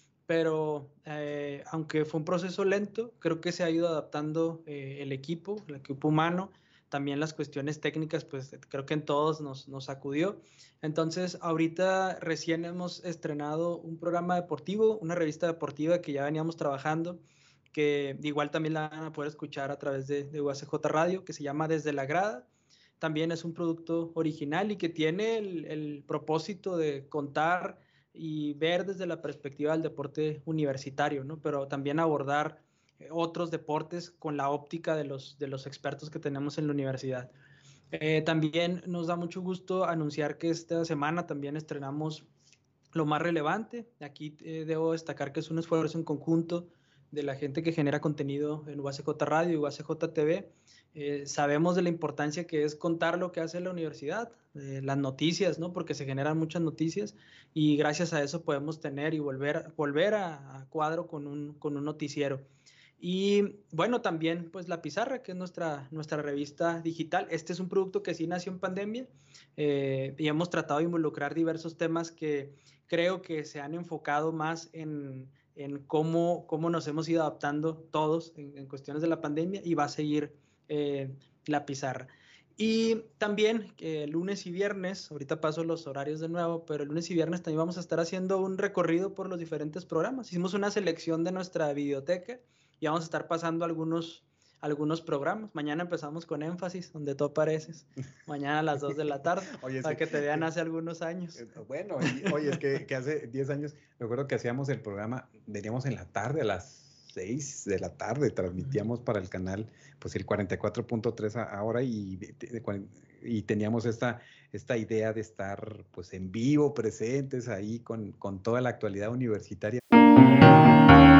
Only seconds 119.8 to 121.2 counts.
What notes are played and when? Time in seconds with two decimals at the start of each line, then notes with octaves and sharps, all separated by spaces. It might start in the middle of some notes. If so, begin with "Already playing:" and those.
119.92 A#3 D4
120.16 C3
120.29 C#4
120.41 D#3
120.65 A#3 C#4
120.89 D#2